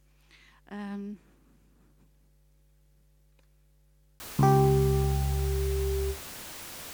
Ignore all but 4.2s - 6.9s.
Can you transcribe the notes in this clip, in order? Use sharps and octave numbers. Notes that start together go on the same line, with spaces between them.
C#2 G4